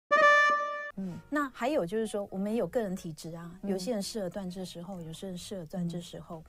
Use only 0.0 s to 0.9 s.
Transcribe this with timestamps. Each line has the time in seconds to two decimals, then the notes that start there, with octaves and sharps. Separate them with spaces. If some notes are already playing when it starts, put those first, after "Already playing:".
0.11 D5
0.17 D#5
0.22 D5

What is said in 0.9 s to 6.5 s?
嗯，那还有就是说，我们也有个人体质啊，有些人适合断这时候，有些人适合断这时候。